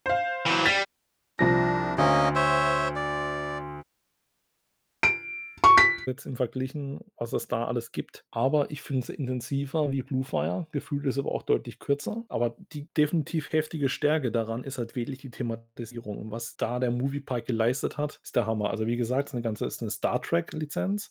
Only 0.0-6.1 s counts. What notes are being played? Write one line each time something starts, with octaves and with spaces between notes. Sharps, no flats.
C5 F5
E3 F#3
G3 A6 B6
C2 F3 D4 A#6
D2 A#3 C#4 D#5
C5 C#5 E5
D5
D7
C#6
B6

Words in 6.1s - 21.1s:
jetzt im Verglichen, was es da alles gibt. Aber ich finde es intensiver wie Bluefire. Gefühlt ist aber auch deutlich kürzer. Aber die definitiv heftige Stärke daran ist halt wirklich die Thematisierung. Und was da der Moviepark geleistet hat, ist der Hammer. Also wie gesagt, eine ganze ist eine Star Trek-Lizenz.